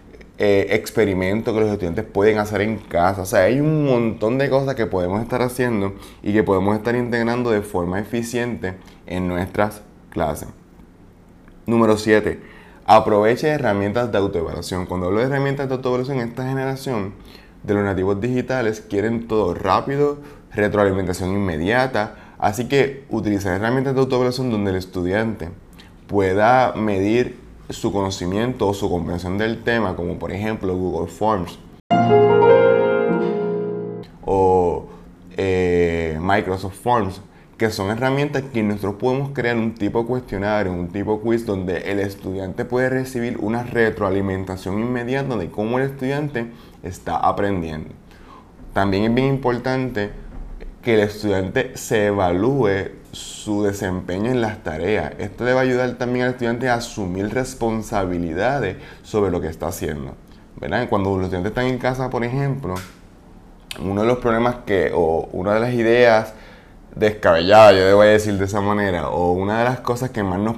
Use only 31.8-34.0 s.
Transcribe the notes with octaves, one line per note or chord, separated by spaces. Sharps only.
A#2 F3 C4 E4 F5
G#4
A#4
A#4
C5
F3 G#3 E4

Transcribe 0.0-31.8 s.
eh, experimentos que los estudiantes pueden hacer en casa. O sea, hay un montón de cosas que podemos estar haciendo y que podemos estar integrando de forma eficiente en nuestras clases. Número 7 Aproveche herramientas de autoevaluación. Cuando hablo de herramientas de autoevaluación, esta generación de los nativos digitales quieren todo rápido, retroalimentación inmediata. Así que utilizar herramientas de autoevaluación donde el estudiante pueda medir su conocimiento o su comprensión del tema, como por ejemplo Google Forms